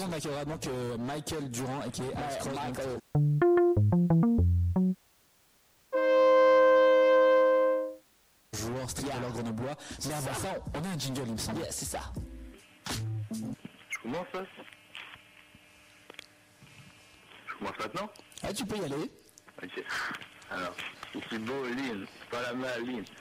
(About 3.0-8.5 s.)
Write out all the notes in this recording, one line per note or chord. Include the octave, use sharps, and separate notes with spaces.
D3
F4
F4
G#2
F3
E3
A#3
F2
F#3
D#4 C5